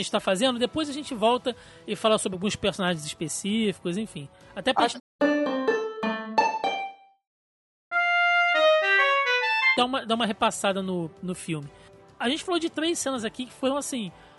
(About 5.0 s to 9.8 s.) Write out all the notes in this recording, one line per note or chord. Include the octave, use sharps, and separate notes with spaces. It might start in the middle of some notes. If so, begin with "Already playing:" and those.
D4
C4
A4
A3
A5
G5
F5
D#5
G4
C#5
B4
A5
C6